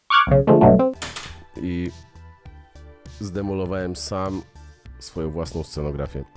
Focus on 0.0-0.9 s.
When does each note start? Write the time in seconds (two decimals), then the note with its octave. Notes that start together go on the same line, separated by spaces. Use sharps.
0.10 C#6 D6 F6 F#6 G#6
0.27 B1 C#3
0.47 D3 F3 G#3 A3
0.61 A#1 G2 B2 F#3 A3
0.79 C4